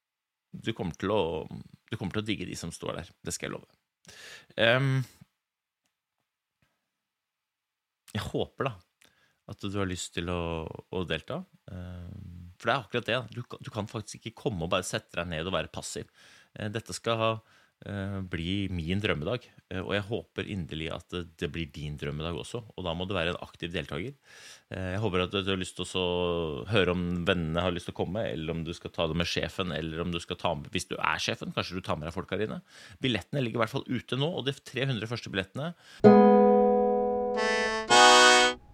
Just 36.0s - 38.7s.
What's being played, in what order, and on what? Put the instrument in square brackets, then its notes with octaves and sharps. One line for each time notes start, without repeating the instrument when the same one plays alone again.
[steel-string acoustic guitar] G#3 B3
[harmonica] A3
[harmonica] B3 D#4 F#4 [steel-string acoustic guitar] G#5